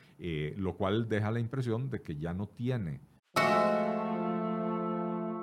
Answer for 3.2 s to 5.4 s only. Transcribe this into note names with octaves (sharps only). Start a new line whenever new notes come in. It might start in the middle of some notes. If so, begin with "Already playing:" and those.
F3 G#3 A3 F#4 E5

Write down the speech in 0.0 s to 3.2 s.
lo cual deja la impresión de que ya no tiene